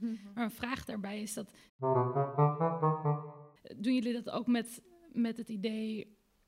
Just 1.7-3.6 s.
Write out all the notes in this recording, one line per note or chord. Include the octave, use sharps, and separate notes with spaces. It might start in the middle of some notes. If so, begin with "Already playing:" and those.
C3
B2
C#3
D3
E3
D#3
D3